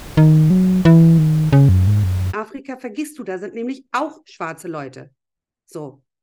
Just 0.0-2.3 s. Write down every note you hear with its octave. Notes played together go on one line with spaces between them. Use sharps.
D#3
F#3
E3
D#3
C#3
F#2
G#2
F#2